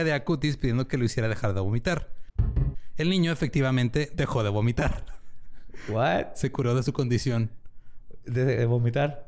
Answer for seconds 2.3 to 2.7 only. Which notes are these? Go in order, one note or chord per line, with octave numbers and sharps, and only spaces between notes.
A2
C#3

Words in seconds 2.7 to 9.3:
El niño efectivamente dejó de vomitar. ¿What? Se curó de su condición. De, de vomitar.